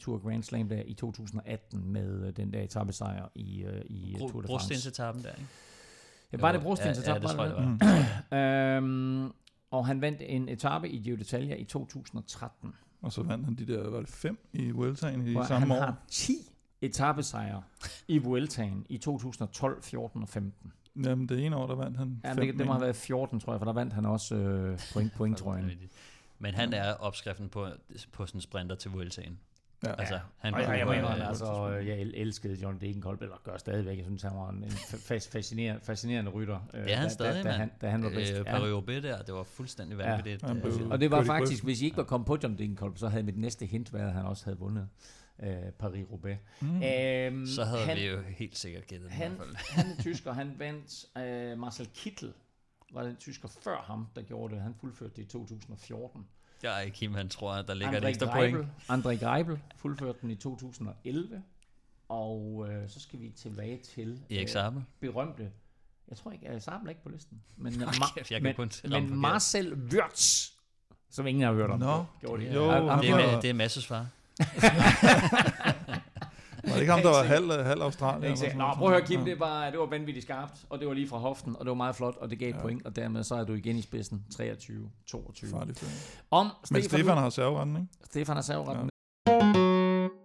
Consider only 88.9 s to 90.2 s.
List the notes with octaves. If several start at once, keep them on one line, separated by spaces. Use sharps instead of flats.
A#3
G#3
F#3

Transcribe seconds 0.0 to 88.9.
Tour Grand Slam der i 2018 med øh, den der etappesejr i, øh, i Tour de France. Brostensetappen der, ikke? Ja, bare det brostensetappen. Ja, ja, det tror jeg, det var. øhm, og han vandt en etape i Giro d'Italia i 2013. Og så vandt han de der, var det fem i Vueltaen i Hvor samme han år? Han har 10 etappesejre i Vueltaen i 2012, 14 og 15. Jamen det ene år, der vandt han ja. Det, det må have været 14, tror jeg, for der vandt han også øh, point, point tror jeg. Men han er opskriften på, på sådan en sprinter til Vueltaen. Ja, altså, han og jeg, jeg mener, altså, jeg elskede John Degenkolb, eller gør stadigvæk. Jeg synes, han var en, en fascinerende, fascinerende rytter. Det er han da, stadig, da, da, han, da han var bedst. Øh, Paris der, det var fuldstændig vanvittigt. Ja, ja, og det var faktisk, hvis I ikke var kommet på John Degenkolb, så havde mit næste hint været, at han også havde vundet øh, Paris-Roubaix. Mm. Øhm, så havde han, vi jo helt sikkert gættet han, i hvert fald. han er tysker, han vandt øh, Marcel Kittel, var den tysker før ham, der gjorde det. Han fuldførte det i 2014. Ja, Kim, han tror, at der ligger André et ekstra Greibel, point. André Greibel fuldførte den i 2011. Og øh, så skal vi tilbage til Erik Sabel. Øh, berømte. Jeg tror ikke, at Sabel er ikke på listen. Men, okay, Mar- jeg men, men Marcel Wörth, som ingen har hørt om. Nå, gjorde det. Jo, det, er, det er Masses far. Var det ikke ham, der var halv, halv Australien? Nå, prøv at høre, Kim, det var, det var vanvittigt skarpt, og det var lige fra hoften, og det var meget flot, og det gav et ja. point, og dermed så er du igen i spidsen 23-22. Farligt. Om Men Stefan har serveretten, ikke? Stefan har serveretten